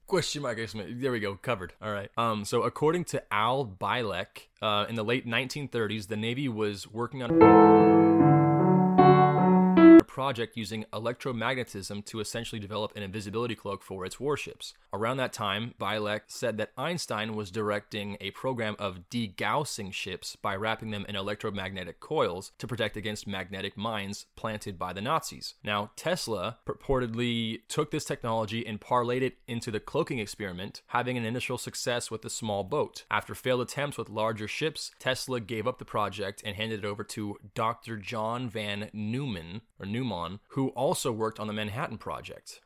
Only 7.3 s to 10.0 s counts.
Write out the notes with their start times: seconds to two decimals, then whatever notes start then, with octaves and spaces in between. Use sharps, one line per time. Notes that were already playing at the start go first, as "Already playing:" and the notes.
Already playing: E3
7.41 G#2 A4
7.80 E3
8.20 D3
8.59 F#3
8.98 D3 F#4
9.38 F#3
9.77 E4